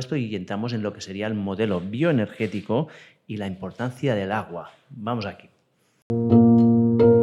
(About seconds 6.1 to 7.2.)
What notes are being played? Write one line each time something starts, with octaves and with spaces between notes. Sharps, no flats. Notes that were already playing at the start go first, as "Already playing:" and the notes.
Already playing: A#2 A#3
A#2 A#3
A#2 A#3 A#4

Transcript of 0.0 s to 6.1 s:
esto y entramos en lo que sería el modelo bioenergético y la importancia del agua. Vamos aquí.